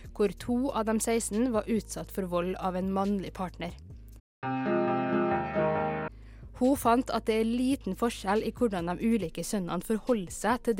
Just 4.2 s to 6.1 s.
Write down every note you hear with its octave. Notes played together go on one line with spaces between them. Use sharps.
C3
F3 G#3
C3
F3 G#3
D#2
D#3 G#3 D#4
D#2